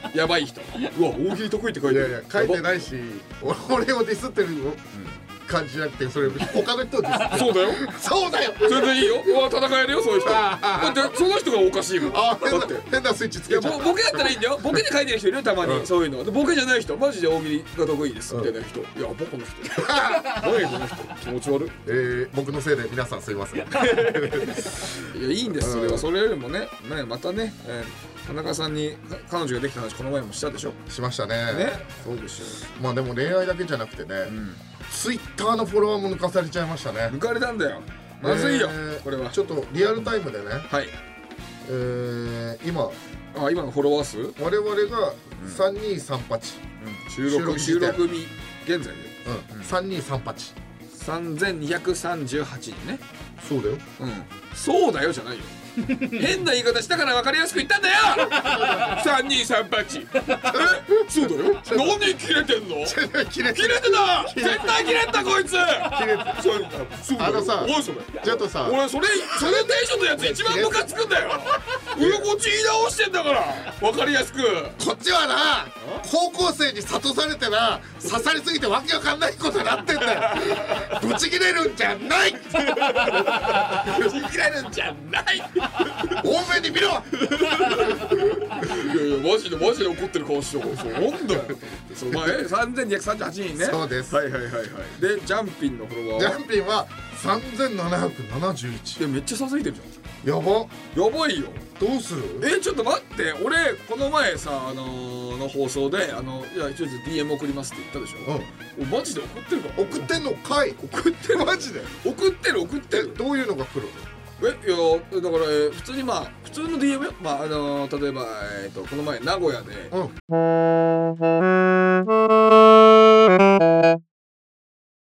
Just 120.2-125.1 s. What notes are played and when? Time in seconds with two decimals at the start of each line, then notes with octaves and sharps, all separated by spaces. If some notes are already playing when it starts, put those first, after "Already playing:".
120.31 E3
121.19 E3
121.41 F#3
122.07 A3
122.29 A3
122.51 A3
123.28 F#3
123.39 G3
123.60 E3
123.83 E3